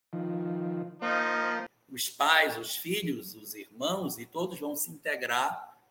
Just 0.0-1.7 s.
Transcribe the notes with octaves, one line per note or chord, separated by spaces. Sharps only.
D#3 F3
F3 A#3 D#4 C5 F5